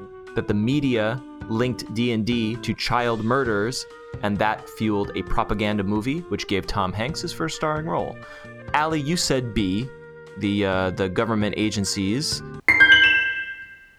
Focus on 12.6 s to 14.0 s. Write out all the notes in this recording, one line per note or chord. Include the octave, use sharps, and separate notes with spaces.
C7
G6
F#7
E7